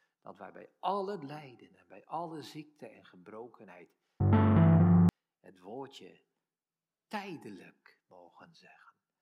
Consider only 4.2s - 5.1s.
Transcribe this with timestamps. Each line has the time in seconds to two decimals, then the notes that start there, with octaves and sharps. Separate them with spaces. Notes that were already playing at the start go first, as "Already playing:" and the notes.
Already playing: G2 D3
4.33 A3
4.56 E3
4.80 F3